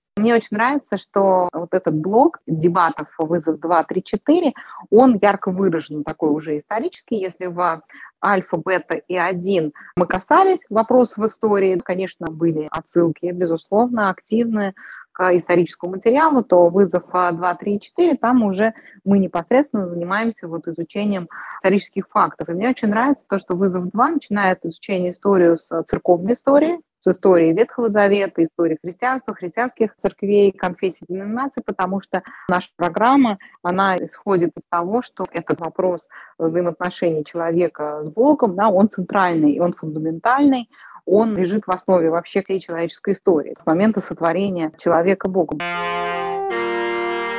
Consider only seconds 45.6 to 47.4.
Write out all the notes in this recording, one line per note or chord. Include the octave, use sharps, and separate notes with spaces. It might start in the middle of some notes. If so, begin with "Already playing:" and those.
Already playing: F3
G#4
G4
G3 A#3 F4